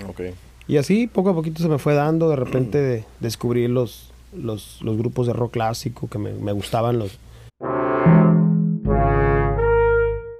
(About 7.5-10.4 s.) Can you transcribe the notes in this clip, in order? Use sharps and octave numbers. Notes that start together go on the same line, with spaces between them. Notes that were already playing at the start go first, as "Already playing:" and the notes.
D2 A2 C3
E3 G#3
G#1 C#2 C#3
A#4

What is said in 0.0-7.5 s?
Ok. Y así poco a poquito se me fue dando, de repente de- descubrí los, los, los grupos de rock clásico que me, me gustaban, los,